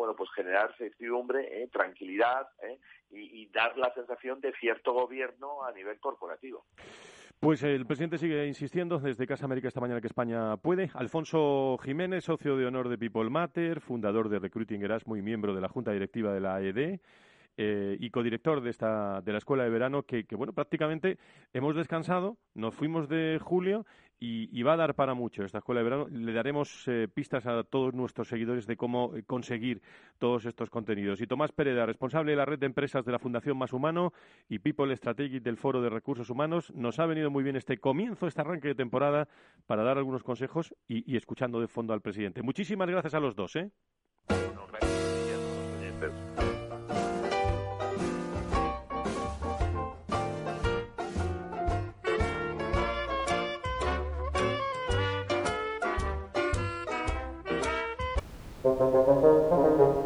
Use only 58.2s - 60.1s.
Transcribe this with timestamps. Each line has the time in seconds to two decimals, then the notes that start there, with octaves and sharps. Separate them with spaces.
58.65 C3
58.80 C3
58.94 C3
59.08 C#3
59.22 D#3
59.51 F3
59.57 C#3
59.64 D#3
59.79 C#3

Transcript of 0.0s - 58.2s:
Bueno, pues generar certidumbre, ¿eh? tranquilidad ¿eh? y, dar la sensación de cierto gobierno a nivel corporativo. Pues el presidente sigue insistiendo desde Casa América esta mañana que España puede. Alfonso Jiménez, socio de honor de People Matter, fundador de Recruiting Erasmus y miembro de la Junta Directiva de la AED. Eh, y codirector de esta de la escuela de verano que, bueno prácticamente hemos descansado nos fuimos de julio y, va a dar para mucho esta escuela de verano. Le daremos eh, pistas a todos nuestros seguidores de cómo eh, conseguir todos estos contenidos. Y Tomás Pereda responsable de la red de empresas de la Fundación Más Humano y People Strategic del Foro de Recursos Humanos nos ha venido muy bien este comienzo este arranque de temporada para dar algunos consejos y, escuchando de fondo al presidente. Muchísimas gracias a los dos ¿eh?